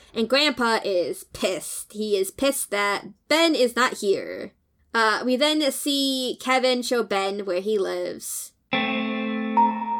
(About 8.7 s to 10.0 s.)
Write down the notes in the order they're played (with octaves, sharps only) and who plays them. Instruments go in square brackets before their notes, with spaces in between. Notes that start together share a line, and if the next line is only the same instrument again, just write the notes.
[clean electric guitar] A3 C4
[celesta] A#5